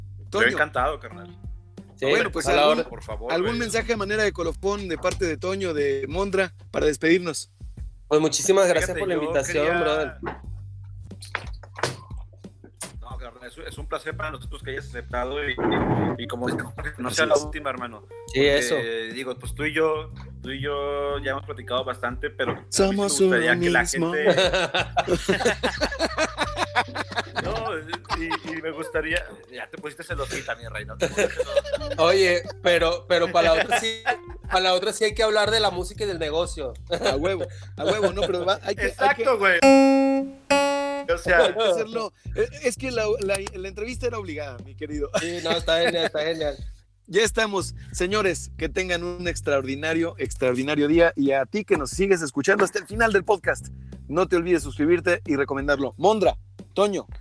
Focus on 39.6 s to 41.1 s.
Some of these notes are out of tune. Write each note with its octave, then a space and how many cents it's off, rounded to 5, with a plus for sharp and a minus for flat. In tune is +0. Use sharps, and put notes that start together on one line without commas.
C#4 -40
C#4 +30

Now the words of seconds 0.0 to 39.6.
Yo encantado, carnal. Sí, Bueno, pues a la algún- hora. Por favor. ¿algún mensaje a manera de colofón de parte de Toño, de Mondra, para despedirnos? Pues muchísimas gracias Fíjate, por la invitación, quería- brother. No, carnal, es, un placer para nosotros que hayas aceptado y, y como Jorge, que no sea la última, hermano. Sí, eso. Digo, pues tú y yo, tú y yo ya hemos platicado bastante, pero Somos uno que la mismo. gente. No, y, y me gustaría. Ya te pusiste celosita, mi reina. Oye, pero, pero para la otra sí, para la otra sí hay que hablar de la música y del negocio. A huevo, a huevo, no, pero va- hay que, hay que- Exacto, güey.